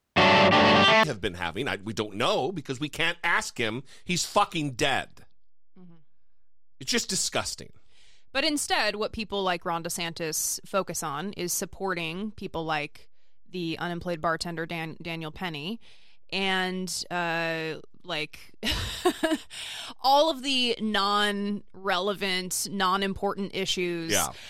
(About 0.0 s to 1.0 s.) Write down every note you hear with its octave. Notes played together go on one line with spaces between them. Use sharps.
G2 F#3 A3 D4 F#4
A4
G2 F#3 A3 D4 G4
F#4
G4
A3